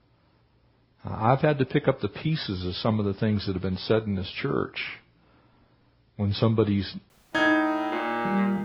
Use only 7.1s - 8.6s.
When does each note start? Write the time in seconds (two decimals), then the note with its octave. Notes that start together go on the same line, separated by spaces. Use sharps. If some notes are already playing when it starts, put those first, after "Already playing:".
7.35 A2 D#4 G#6
7.92 A#2
8.25 G3